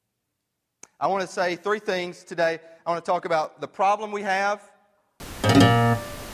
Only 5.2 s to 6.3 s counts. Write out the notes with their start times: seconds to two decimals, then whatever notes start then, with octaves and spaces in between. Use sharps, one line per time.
5.44 G#2
5.49 A#2
5.55 C#3
5.60 A#2